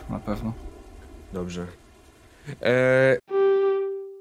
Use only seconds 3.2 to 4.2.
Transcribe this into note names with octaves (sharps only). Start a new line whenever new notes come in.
G4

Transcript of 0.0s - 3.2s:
na pewno. Dobrze. E,